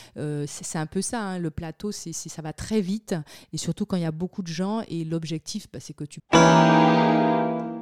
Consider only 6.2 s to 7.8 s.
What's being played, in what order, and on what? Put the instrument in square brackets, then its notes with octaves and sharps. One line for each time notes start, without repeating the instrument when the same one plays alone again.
[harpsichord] E3 C#4 [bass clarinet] A#3 [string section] D#4 G4 G#4 [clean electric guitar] E4 B4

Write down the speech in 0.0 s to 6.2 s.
c'est un peu ça, hein, le plateau, c'est ça va très vite et surtout quand il y a beaucoup de gens et l'objectif, bah, c'est que tu